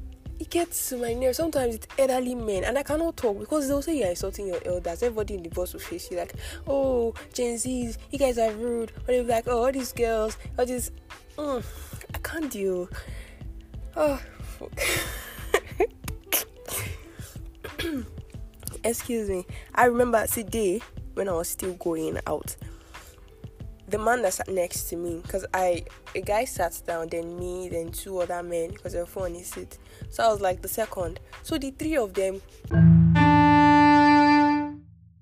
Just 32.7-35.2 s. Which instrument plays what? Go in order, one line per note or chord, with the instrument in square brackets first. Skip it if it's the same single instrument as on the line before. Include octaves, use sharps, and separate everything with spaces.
[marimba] E2 A2 E3
[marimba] G#2 C#4 [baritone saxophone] D4